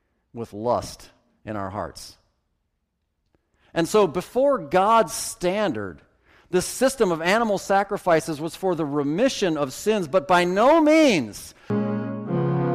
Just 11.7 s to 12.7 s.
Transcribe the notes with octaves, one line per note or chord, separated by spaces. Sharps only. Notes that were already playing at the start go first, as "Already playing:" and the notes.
Already playing: A#2 G#3 C#4
C#3 F3 B3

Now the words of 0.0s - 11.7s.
with lust in our hearts? And so, before God's standard, this system of animal sacrifices was for the remission of sins, but by no means